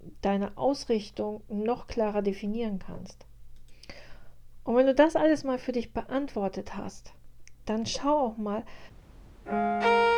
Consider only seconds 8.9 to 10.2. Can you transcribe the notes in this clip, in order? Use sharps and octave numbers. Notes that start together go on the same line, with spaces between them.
G#3 F5
A#4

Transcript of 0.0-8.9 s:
deine Ausrichtung noch klarer definieren kannst. Und wenn du das alles mal für dich beantwortet hast, dann schau auch mal,